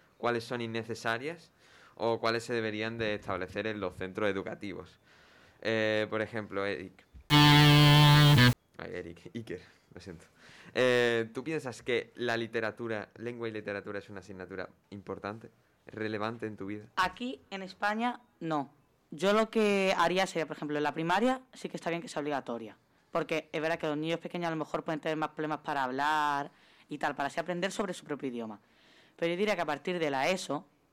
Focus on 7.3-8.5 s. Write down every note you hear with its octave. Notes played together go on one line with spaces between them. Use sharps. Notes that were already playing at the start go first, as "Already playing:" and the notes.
Already playing: D3
B2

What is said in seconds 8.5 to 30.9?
ay, Eric, Iker, lo siento. Eh, ¿Tú piensas que la literatura, lengua y literatura es una asignatura importante, relevante en tu vida? Aquí en España no. Yo lo que haría sería, por ejemplo, en la primaria sí que está bien que sea obligatoria. Porque es verdad que los niños pequeños a lo mejor pueden tener más problemas para hablar y tal, para así aprender sobre su propio idioma. Pero yo diría que a partir de la ESO